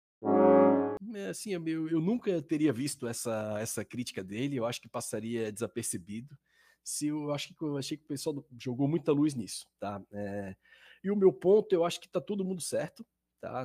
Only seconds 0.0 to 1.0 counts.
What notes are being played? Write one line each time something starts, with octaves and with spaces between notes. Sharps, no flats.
G#2 F#3 C#4 D4